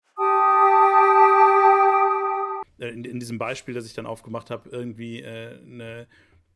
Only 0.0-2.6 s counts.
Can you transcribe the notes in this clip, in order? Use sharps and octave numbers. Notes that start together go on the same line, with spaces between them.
G4 G5 A5 D#6